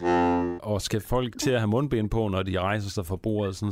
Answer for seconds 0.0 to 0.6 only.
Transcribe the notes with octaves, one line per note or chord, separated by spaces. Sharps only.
F2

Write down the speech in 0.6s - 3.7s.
Og skal folk til at have mundbind på, når de rejser sig fra bordet, sådan